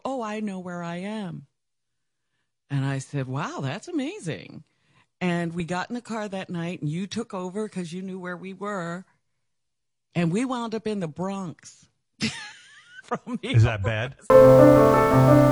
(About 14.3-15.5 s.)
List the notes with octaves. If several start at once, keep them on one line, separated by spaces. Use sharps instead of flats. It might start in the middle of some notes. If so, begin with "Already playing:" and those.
Already playing: C3 A3 A4 C5
C3
D4
A3
A4
C3
D4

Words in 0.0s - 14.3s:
"Oh, I know where I am." And I said, "Wow, that's amazing." And we got in the car that night, and you took over because you knew where we were, and we wound up in the Bronx. From the Is that bad?